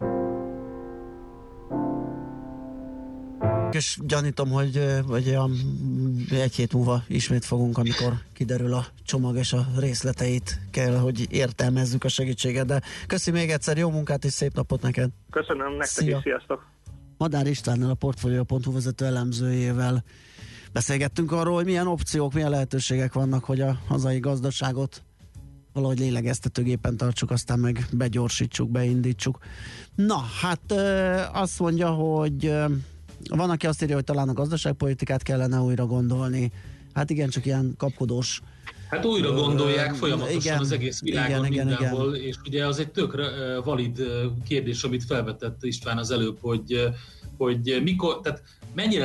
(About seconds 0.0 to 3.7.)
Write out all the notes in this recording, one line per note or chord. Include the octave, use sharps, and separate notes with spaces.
A#2 G3 C4 F4
C3 E3 A3 D4 F4
A2 F3 A3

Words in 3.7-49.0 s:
és gyanítom, hogy, hogy a, egy hét múlva ismét fogunk, amikor kiderül a csomag és a részleteit kell, hogy értelmezzük a segítséget, de köszi még egyszer, jó munkát és szép napot neked! Köszönöm, nektek Szia. is, sziasztok! Madár Istvánnal a Portfolio.hu vezető elemzőjével beszélgettünk arról, hogy milyen opciók, milyen lehetőségek vannak, hogy a hazai gazdaságot valahogy lélegeztetőgépen tartsuk, aztán meg begyorsítsuk, beindítsuk. Na, hát azt mondja, hogy van, aki azt írja, hogy talán a gazdaságpolitikát kellene újra gondolni. Hát igen, csak ilyen kapkodós Hát újra gondolják folyamatosan igen, az egész világon igen, mindenhol, igen. és ugye az egy tök valid kérdés, amit felvetett István az előbb, hogy, hogy mikor, tehát mennyire